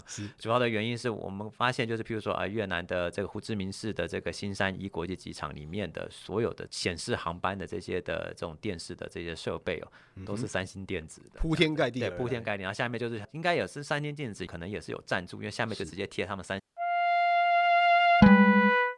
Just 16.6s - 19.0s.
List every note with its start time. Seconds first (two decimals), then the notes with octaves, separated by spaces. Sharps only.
16.79 F5
18.22 G3 G#3 B4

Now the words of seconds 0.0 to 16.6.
是，主要的原因是我们发现就是，譬如说啊，越南的这个胡志明市的这个新山一国际机场里面的所有的显示航班的这些的这种电视的这些设备哦，都是三星电子的，铺天盖地，对，铺天盖地。然后下面就是应该也是三星电子，可能也是有赞助，因为下面就直接贴他们三。